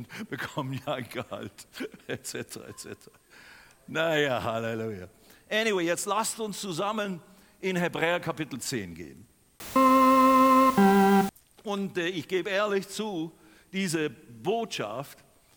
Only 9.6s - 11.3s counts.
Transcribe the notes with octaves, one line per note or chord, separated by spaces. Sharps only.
C4
G3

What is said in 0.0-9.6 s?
bekommen ja ein Gehalt, etc., etc. Naja, Halleluja. Anyway, jetzt lasst uns zusammen in Hebräer Kapitel 10 gehen.